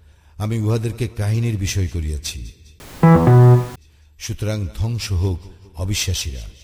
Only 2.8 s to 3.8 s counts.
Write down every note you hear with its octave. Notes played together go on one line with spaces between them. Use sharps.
E3
E2
B2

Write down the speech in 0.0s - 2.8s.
আমি উহাদেরকে কাহিনীর বিষয় করিয়াছি